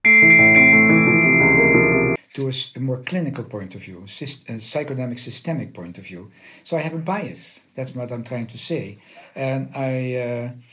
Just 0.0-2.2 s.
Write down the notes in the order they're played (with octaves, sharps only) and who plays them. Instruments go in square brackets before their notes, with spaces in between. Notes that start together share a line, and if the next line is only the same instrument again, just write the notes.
[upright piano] A3 [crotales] C7 D7
[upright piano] E3
[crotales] C7 D7
[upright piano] A2
[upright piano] C4 [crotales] C7 D7
[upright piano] A3
E3
F3
C3
C#2
A#3
F3
C3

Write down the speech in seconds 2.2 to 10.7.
to a, a more clinical point of view, a psychodynamic systemic point of view. So I have a bias. That's what I'm trying to say, and I, uh,